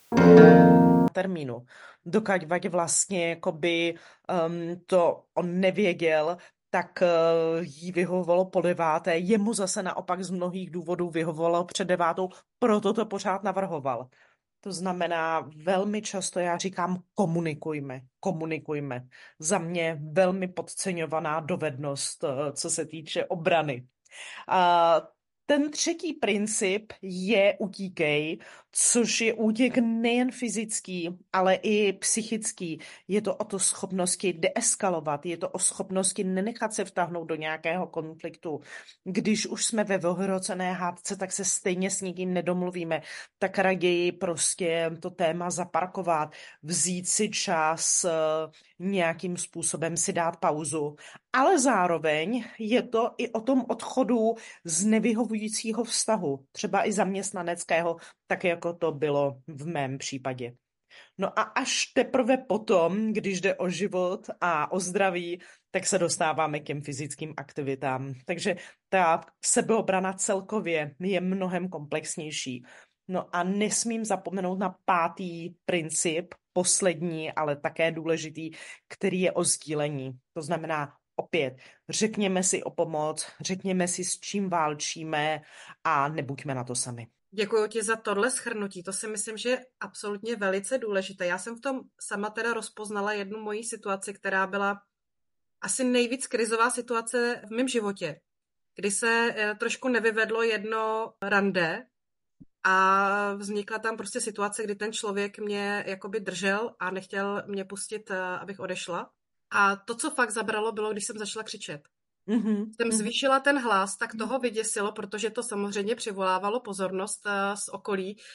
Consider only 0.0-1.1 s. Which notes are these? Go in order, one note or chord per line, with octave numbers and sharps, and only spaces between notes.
A#3
F2 C4
D#3 A#3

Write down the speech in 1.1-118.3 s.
termínu. Dokud vlastně jakoby um, to on nevěděl, tak uh, jí vyhovovalo po deváté, jemu zase naopak z mnohých důvodů vyhovovalo před devátou, proto to pořád navrhoval. To znamená, velmi často já říkám, komunikujme, komunikujme. Za mě velmi podceňovaná dovednost, eh, co se týče obrany. A ten třetí princip je utíkej, což je útěk nejen fyzický, ale i psychický. Je to o to schopnosti deeskalovat, je to o schopnosti nenechat se vtáhnout do nějakého konfliktu. Když už jsme ve vyhrocené hádce, tak se stejně s nikým nedomluvíme, tak raději prostě to téma zaparkovat, vzít si čas, eh, nějakým způsobem si dát pauzu. Ale zároveň je to i o tom odchodu z nevyhovujícího vztahu, třeba i zaměstnaneckého, tak jako to bylo v mém případě. No a až teprve potom, když jde o život a o zdraví, tak se dostáváme k těm fyzickým aktivitám. Takže ta sebeobrana celkově je mnohem komplexnější. No a nesmím zapomenout na pátý princip, poslední, ale také důležitý, který je o sdílení. To znamená opět, řekněme si o pomoc, řekněme si, s čím válčíme a nebuďme na to sami. Děkuji ti za tohle schrnutí. To si myslím, že je absolutně velice důležité. Já jsem v tom sama teda rozpoznala jednu moji situaci, která byla asi nejvíc krizová situace v mém životě, kdy se eh, trošku nevyvedlo jedno rande a vznikla tam prostě situace, kdy ten člověk mě jakoby držel a nechtěl mě pustit, eh, abych odešla. A to, co fakt zabralo, bylo, když jsem začala křičet. Mm-hmm. Jsem mhm. zvýšila ten hlas, tak toho vyděsilo, protože to samozřejmě přivolávalo pozornost uh, z okolí.